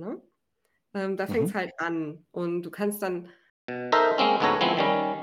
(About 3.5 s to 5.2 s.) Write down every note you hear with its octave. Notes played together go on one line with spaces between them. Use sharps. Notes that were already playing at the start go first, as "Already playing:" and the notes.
B2
D#4 A4 A#4 C5 D#5 E5
G#3 A#3 C4 C#4
D2 G#2 B3 A4 C#5 A#5
F3 G#3 B3 C4 E4
D#3 G3 C#4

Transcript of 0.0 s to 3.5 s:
Ne? Ähm, da fängt es Mhm. halt an. Und du kannst dann